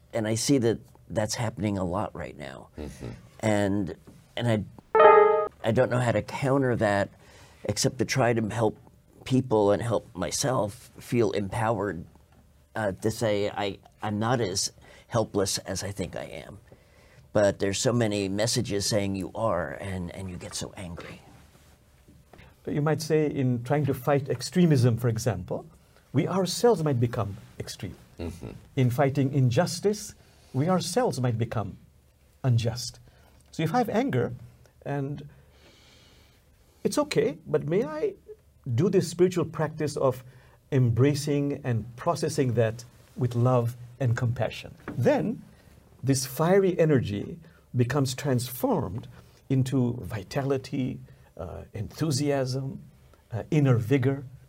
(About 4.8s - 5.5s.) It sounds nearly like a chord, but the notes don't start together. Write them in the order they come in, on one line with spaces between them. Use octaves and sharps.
A4 D#5 G#4